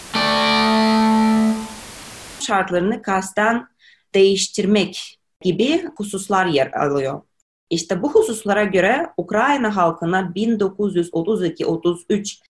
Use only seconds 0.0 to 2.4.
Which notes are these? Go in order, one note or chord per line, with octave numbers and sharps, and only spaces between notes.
A3 D5